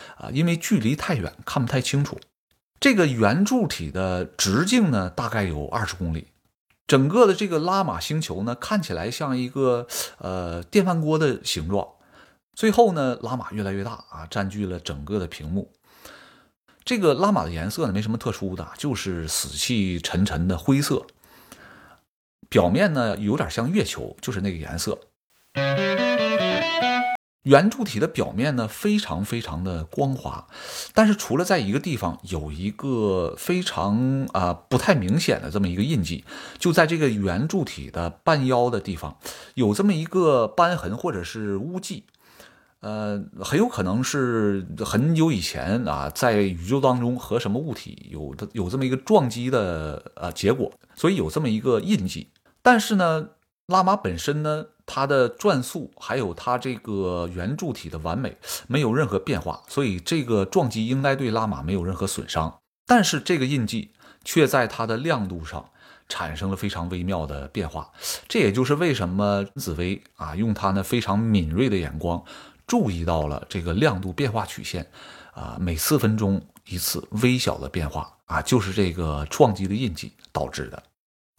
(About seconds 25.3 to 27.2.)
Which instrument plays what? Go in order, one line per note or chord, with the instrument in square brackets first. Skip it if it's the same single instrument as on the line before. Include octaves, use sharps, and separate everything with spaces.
[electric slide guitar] C#3 [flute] C#5
[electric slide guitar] G3
[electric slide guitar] B3 [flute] D5
[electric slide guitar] A3
[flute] D5
[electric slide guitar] F#3 [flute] E5
[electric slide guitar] D4
E4
[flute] E5
[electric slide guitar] B3 [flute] F#5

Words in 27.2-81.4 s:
圆柱体的表面呢，非常非常的光滑，但是除了在一个地方有一个非常啊不太明显的这么一个印记，就在这个圆柱体的半腰的地方，有这么一个斑痕或者是污迹，呃，很有可能是很久以前啊，在宇宙当中和什么物体有的有这么一个撞击的呃结果，所以有这么一个印记。但是呢，拉玛本身呢。它的转速还有它这个圆柱体的完美没有任何变化，所以这个撞击应该对拉玛没有任何损伤。但是这个印记却在它的亮度上产生了非常微妙的变化。这也就是为什么紫薇啊用它那非常敏锐的眼光注意到了这个亮度变化曲线啊每四分钟一次微小的变化啊，就是这个撞击的印记导致的。